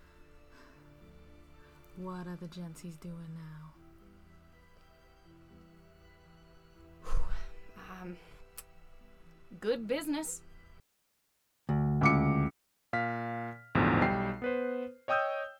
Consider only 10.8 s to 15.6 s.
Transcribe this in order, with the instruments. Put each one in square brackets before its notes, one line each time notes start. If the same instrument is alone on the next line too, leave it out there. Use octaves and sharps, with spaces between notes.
[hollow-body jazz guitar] D2
[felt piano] C#2 D6 C#7
[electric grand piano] A#2 F5 F6 B6
A1 E2 G#2 B2 D3 F3
B1 G3 G5 C7
B3 B4 C5
C#5 D#5 G5 D#6 E6 G6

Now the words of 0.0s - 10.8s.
What are the Gensies doing now? Um, good business